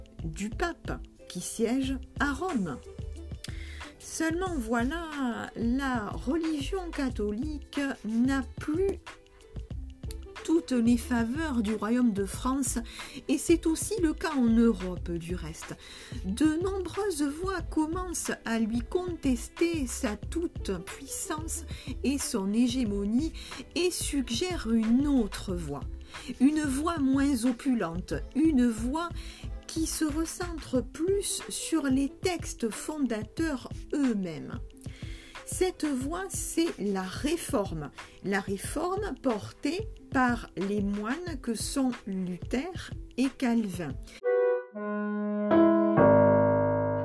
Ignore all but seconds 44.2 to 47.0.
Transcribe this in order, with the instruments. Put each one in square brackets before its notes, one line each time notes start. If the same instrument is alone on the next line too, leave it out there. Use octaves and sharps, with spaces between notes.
[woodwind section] F#4 G4 B4
G#3
[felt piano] E4
G#1